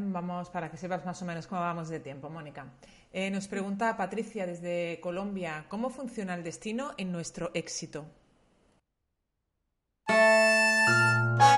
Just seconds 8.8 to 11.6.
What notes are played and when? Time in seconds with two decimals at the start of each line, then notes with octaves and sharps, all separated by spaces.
10.09 A3 A5
10.87 A#2 F6
11.40 B3 C#4 G#5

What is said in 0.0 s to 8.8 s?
Vamos para que sepas más o menos cómo vamos de tiempo, Mónica. Eh, nos pregunta Patricia desde Colombia, ¿cómo funciona el destino en nuestro éxito?